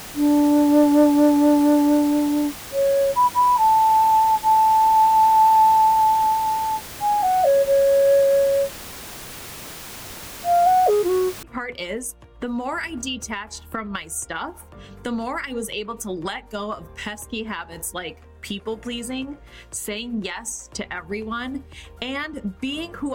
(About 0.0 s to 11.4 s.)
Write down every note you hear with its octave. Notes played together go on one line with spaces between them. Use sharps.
D4
C#5
B5
B5
A5
A5
G#5
F#5
C#5
C#5
F5
F#5
G#4
F4
F#4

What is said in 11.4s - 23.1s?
part is, the more I detached from my stuff, the more I was able to let go of pesky habits like people pleasing, saying yes to everyone, and being who